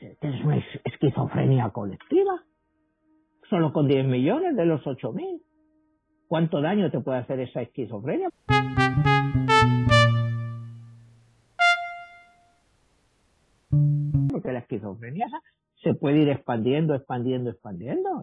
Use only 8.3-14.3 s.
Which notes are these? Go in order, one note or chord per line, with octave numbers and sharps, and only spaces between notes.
C3 G#4
C3 G4
D3
C#3 G#4
C3
A4
B2
B2
A#2 D5
F5
D3
C#3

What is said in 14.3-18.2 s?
Porque la esquizofrenia se puede ir expandiendo, expandiendo, expandiendo.